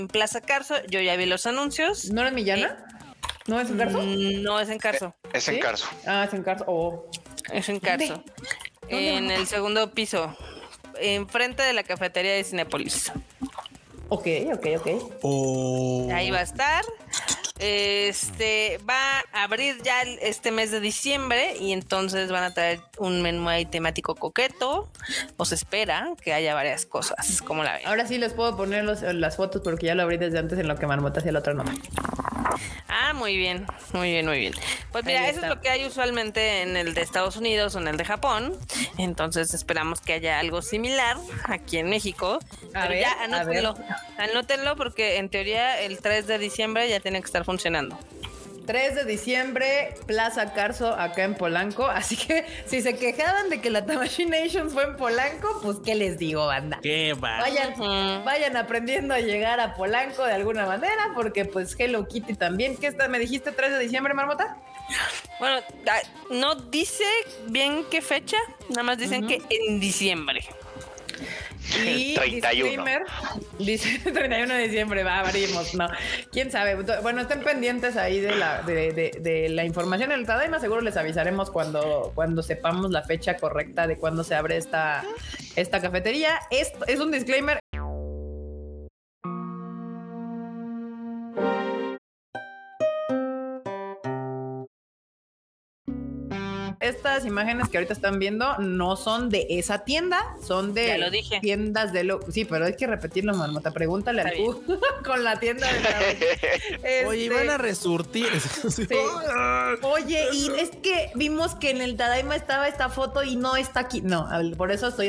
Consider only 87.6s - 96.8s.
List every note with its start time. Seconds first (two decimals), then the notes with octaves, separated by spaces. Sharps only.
87.73 D2
89.24 F3 A#3 C#6 D#6
91.37 G3 A3 C4 G4 A#4
92.35 G5
92.80 D#5
93.09 C4
93.66 G3
94.04 C3
95.88 C#2 B3 C#4
96.31 A1 G3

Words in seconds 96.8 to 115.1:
estas imágenes que ahorita están viendo no son de esa tienda, son de lo dije. tiendas de lo. Sí, pero hay que repetirlo, Marmota. Pregúntale al Q con la tienda de la. Oye, van a este, resurtir. Oye, y es que vimos que en el Tadaima estaba esta foto y no está aquí. No, por eso estoy